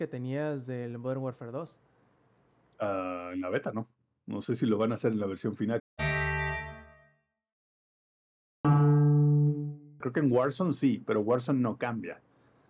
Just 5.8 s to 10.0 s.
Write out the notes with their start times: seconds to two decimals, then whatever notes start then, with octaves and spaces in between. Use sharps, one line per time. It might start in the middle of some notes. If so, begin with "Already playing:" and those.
5.99 D2 A3 G4 D#5
8.65 D3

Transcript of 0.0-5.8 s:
Que tenías del Modern Warfare 2. Ah, en la beta, no. No sé si lo van a hacer en la versión final.